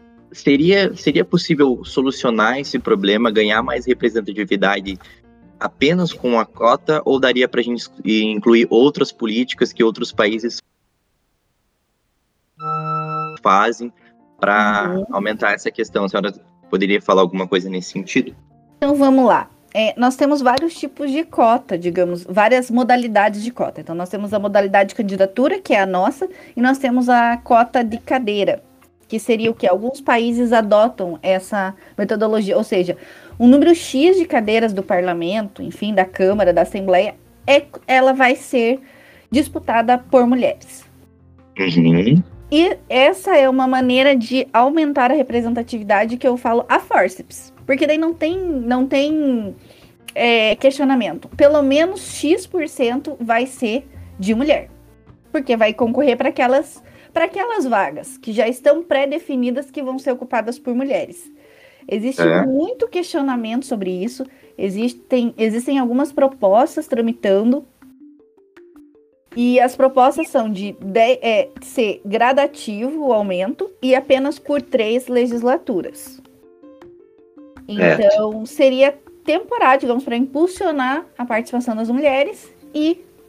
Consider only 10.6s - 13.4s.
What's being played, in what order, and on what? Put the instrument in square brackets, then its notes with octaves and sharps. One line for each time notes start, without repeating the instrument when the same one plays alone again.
[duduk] D#3 [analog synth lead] E6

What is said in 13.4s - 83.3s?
fazem para uhum. aumentar essa questão? A senhora poderia falar alguma coisa nesse sentido? Então vamos lá é, nós temos vários tipos de cota, digamos, várias modalidades de cota. Então, nós temos a modalidade de candidatura, que é a nossa, e nós temos a cota de cadeira, que seria o que? Alguns países adotam essa metodologia, ou seja, um número X de cadeiras do parlamento, enfim, da Câmara, da Assembleia, é, ela vai ser disputada por mulheres. Uhum. E essa é uma maneira de aumentar a representatividade que eu falo a forceps. Porque daí não tem, não tem é, questionamento. Pelo menos X% vai ser de mulher. Porque vai concorrer para aquelas, aquelas vagas que já estão pré-definidas que vão ser ocupadas por mulheres. Existe é. muito questionamento sobre isso. Existem, existem algumas propostas tramitando. E as propostas são de, de é, ser gradativo o aumento e apenas por três legislaturas. Então, seria temporário, digamos, para impulsionar a participação das mulheres e